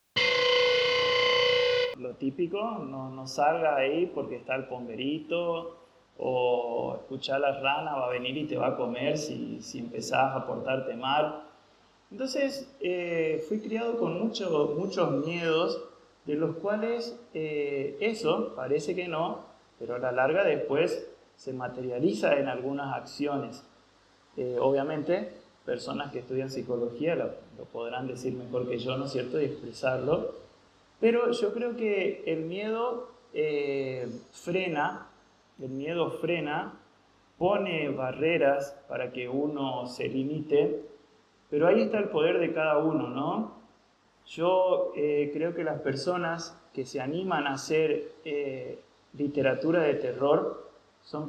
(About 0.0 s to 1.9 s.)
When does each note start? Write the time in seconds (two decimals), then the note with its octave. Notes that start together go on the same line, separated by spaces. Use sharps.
0.17 B4 C5